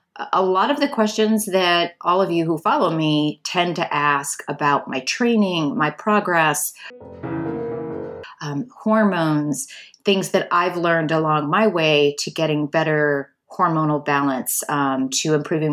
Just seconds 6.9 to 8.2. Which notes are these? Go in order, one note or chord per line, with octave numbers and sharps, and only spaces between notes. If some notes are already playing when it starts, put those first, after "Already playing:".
Already playing: B3
F1
E2 C#3 E3
D2 A#3
C#3 E3
F#1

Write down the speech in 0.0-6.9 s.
a lot of the questions that all of you who follow me tend to ask about my training, my progress,